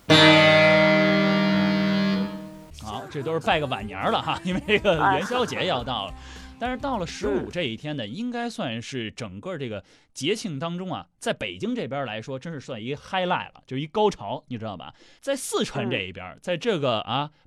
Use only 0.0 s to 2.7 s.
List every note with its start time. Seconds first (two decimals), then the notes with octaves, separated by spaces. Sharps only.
0.10 G2 D#3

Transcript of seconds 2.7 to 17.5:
好，这都是拜个晚年了哈，因为这个元宵节要到了。但是到了十五这一天呢，应该算是整个这个 节庆当中啊，在北京这边来说，真是算一个 highlight 了，就一高潮，你知道吧？在四川这一边，在这个啊